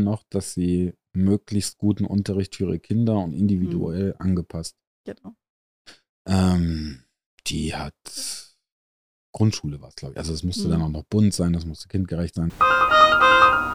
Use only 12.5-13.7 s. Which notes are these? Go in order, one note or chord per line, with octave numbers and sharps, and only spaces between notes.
C5 D#6
F6
D#6
D#5 F6
D#6
F6
C5 D#6
F6
D#6
F6